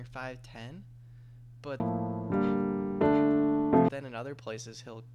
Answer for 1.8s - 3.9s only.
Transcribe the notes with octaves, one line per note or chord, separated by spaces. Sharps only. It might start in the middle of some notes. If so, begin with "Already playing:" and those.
Already playing: A2 F3 A#3 E4
D3 G3 A#3
D3 A3 D4
C3 F3 A3